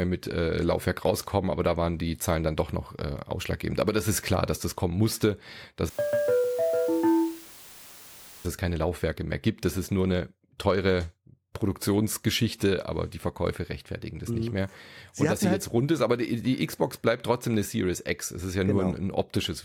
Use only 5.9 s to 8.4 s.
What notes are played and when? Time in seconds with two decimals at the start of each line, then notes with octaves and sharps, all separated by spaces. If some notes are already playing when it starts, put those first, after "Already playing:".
5.99 D5
6.13 D5
6.28 B4
6.44 B4
6.59 E5
6.73 B4
6.88 E4
7.03 E4